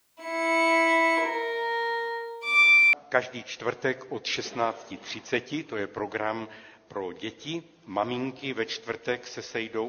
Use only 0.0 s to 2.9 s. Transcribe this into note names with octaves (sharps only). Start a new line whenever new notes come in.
E4 C#7
A#4
D6